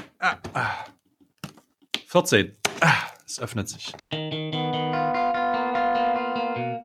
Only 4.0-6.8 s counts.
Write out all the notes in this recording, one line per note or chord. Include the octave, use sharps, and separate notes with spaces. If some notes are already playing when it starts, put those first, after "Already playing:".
D#3
D#3
D#3 B3
D#3
F4
F4
B3 F4
A#3
F4
A#3
F4
A#3
B2